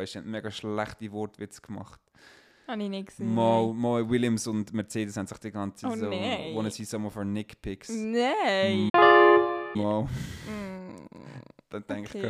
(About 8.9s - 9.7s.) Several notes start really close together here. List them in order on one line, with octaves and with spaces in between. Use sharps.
F4 G#4 D5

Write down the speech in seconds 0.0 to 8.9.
Weißt du, mega schlechte Wortwitze gemacht. Habe ich nicht gesehen. Mo, Mo Williams und Mercedes haben sich die ganze Zeit Oh so, nein. wanna see some of our Nick Pics. Nein.